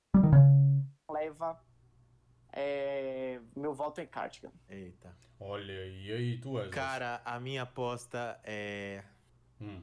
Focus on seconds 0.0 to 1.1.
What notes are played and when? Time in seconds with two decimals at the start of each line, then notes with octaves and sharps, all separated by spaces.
0.14 G3
0.23 D#3
0.33 C#3